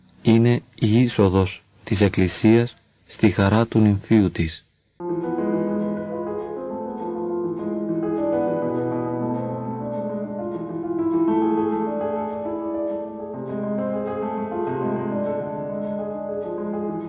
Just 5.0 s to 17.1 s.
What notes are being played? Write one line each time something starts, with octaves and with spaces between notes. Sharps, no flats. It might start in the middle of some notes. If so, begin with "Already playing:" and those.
Already playing: F3
E3
B3
G#3
E3
G#3
B4
B4
F4
G#4
G#4
C4
A3
B3
F3
F4
F4
E3
G#3
G#3
E3
G#4
D4
B3
E3
B2
B3
B2
B2
A3
C4
C4
A3
D4
G#3
G#3
D4
F4
E3
E3
F4
E4
E3
A3
G#4
G#4
A3
D4
G#4
A4
D5
E4
D5
D5
A3
D5
G#4
C3
G#3
G#3
C4
G#4
G#4
A3
A3
F4
C3
G#3
G#3
D4
A4
D3
D4
G#3
G#3
G#4
D4
G#4
F3
G#3
G#4
E3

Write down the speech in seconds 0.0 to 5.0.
είναι η είσοδος της Εκκλησίας στη χαρά του νυμφίου της,